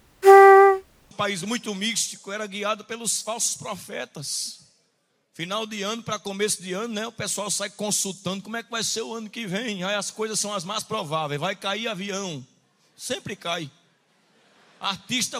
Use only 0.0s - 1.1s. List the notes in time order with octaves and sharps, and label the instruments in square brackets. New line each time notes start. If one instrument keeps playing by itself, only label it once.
[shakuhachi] G4